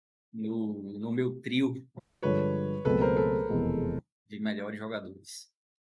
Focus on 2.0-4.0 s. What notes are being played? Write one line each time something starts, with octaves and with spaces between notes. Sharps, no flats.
G2 D3 F3 G#3 B4 C#5
C#2 B2 F#3 A3 C4 A4 B4
A#4 C5
A4 B4
F1 E2 B2 G#3 B3